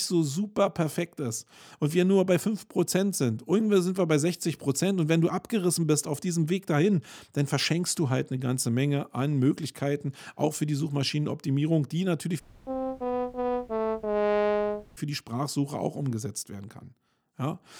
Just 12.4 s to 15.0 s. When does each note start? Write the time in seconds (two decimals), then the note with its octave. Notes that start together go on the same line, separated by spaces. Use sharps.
12.67 C4
13.01 B3
13.35 B3
13.70 A3
14.04 G#3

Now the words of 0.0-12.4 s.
so super perfekt ist und wir nur bei 5% sind. Irgendwann sind wir bei 60% und wenn du abgerissen bist auf diesem Weg dahin, dann verschenkst du halt eine ganze Menge an Möglichkeiten, auch für die Suchmaschinenoptimierung, die natürlich